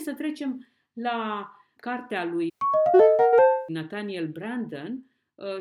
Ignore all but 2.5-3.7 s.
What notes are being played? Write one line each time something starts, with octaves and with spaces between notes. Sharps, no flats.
C#6
D#5
F5
F#4
A4 D#5
A#4 F#5
A#4
C5 A5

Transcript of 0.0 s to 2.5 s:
să trecem la cartea lui